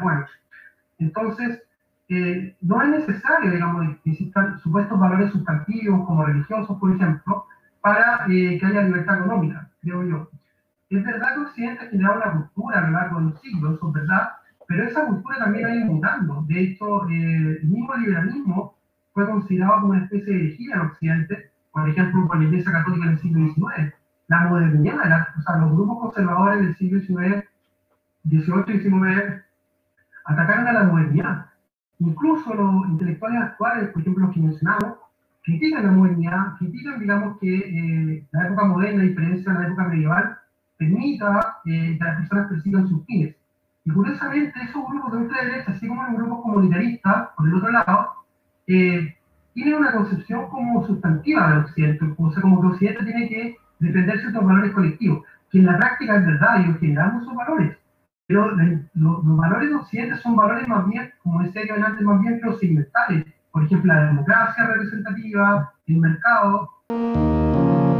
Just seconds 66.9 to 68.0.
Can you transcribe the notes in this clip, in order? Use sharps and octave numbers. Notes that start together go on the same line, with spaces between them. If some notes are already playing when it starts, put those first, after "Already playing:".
Already playing: A#3
D#2
C#3 F3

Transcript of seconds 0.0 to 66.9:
Bueno, entonces, eh, no es necesario, digamos, que existan supuestos valores sustantivos como religiosos, por ejemplo, para eh, que haya libertad económica, creo yo. Es verdad que Occidente ha generado una cultura a lo largo de los siglos, eso es verdad, pero esa cultura también ha ido mutando. De hecho, el mismo liberalismo fue considerado como una especie de herejía en Occidente, por ejemplo, por la Iglesia Católica en el siglo XIX. La modernidad, o sea, los grupos conservadores del siglo XIX, XVIII y XIX, atacaron a la modernidad. Incluso los intelectuales actuales, por ejemplo, los que mencionamos, critican la modernidad, critican, digamos, que eh, la época moderna, a diferencia de la época medieval, permita eh, que las personas persigan sus fines. Y curiosamente, esos grupos de ultraderecha, así como los grupos comunitaristas, por el otro lado, eh, tiene una concepción como sustantiva del Occidente, o sea, como que Occidente tiene que defender ciertos valores colectivos, que en la práctica es verdad, ellos generamos esos valores, pero los, valores de Occidente son valores más bien, como decía yo antes, más bien procedimentales, por ejemplo, la democracia representativa, el mercado,